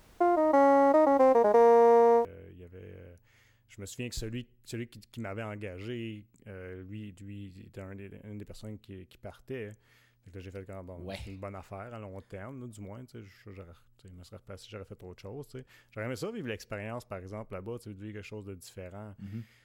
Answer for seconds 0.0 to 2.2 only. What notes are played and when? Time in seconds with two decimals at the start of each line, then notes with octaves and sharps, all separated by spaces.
0.20 F4
0.37 D#4
0.53 C#4
0.94 D#4
1.06 C#4
1.19 C4
1.35 A#3
1.44 G#3
1.54 A#3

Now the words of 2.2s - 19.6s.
il y avait je me souviens que celui, celui qui, m'avait engagé, euh, lui, lui était une des personnes qui, partait. J'ai fait comme bon, une bonne affaire à long terme, du moins. Je, je, me serais replacé, j'aurais fait autre chose. J'aurais aimé ça vivre l'expérience, par exemple, là-bas, de vivre quelque chose de différent. Mm-hmm.